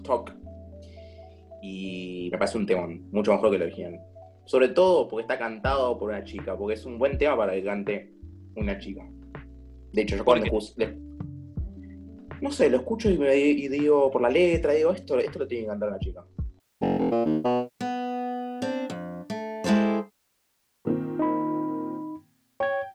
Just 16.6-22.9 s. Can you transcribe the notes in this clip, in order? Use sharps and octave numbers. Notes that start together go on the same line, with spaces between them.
F#1
F1
A#2
D#2
B2
B3
C4 D4
F2
A3
G#3 E4 G4 A4 C5
A#2 D#3 C4
D#4 B5
C#5 G5 G#6